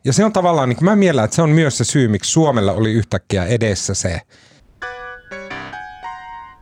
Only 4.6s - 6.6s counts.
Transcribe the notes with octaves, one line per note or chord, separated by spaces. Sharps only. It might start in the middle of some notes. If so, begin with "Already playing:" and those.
B4 F#5 D6 F#6 G#6 A6
G3 C#5 G#6 C#7
C2 G2 F#5 A6 D7
F#5 G#5 G6
F#5 A#5 C6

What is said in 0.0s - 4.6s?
Ja se on tavallaan, niin kuin mä miellän, että se on myös se syy, miksi Suomella oli yhtäkkiä edessä se,